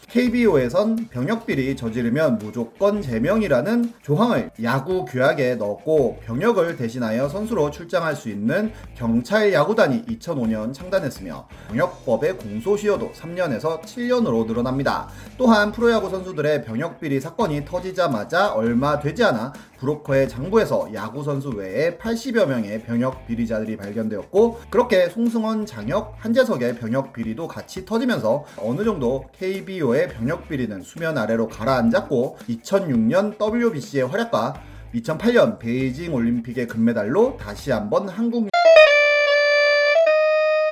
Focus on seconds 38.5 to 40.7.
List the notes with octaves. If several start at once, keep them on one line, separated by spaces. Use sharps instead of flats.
F5
E5
D#5
D5
D5
E5
D#5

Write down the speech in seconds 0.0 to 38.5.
KBO에선 병역비리 저지르면 무조건 제명이라는 조항을 야구 규약에 넣었고 병역을 대신하여 선수로 출장할 수 있는 경찰 야구단이 2005년 창단했으며 병역법의 공소시효도 3년에서 7년으로 늘어납니다. 또한 프로야구 선수들의 병역비리 사건이 터지자마자 얼마 되지 않아 브로커의 장부에서 야구 선수 외에 80여 명의 병역 비리자들이 발견되었고 그렇게 송승헌 장혁 한재석의 병역 비리도 같이 터지면서 어느 정도 KBO의 병역 비리는 수면 아래로 가라앉았고 2006년 WBC의 활약과 2008년 베이징 올림픽의 금메달로 다시 한번 한국